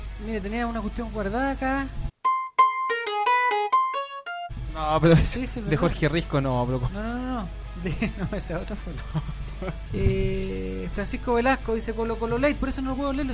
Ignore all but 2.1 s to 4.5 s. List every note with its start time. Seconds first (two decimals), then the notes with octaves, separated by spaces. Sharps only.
2.25 C6
2.59 C6
2.90 A#4
3.07 G#4
3.26 B4
3.51 G#4
3.72 C6
3.94 C#5
4.26 F5